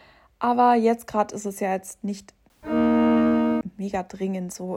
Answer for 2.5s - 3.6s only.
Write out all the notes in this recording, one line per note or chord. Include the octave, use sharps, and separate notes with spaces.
A#3 D#4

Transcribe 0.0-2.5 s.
Aber jetzt gerade ist es ja jetzt nicht